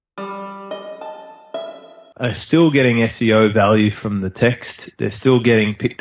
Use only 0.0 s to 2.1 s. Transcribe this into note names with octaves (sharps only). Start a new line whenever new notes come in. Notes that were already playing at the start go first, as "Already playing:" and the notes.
G3
D#5
A5
E5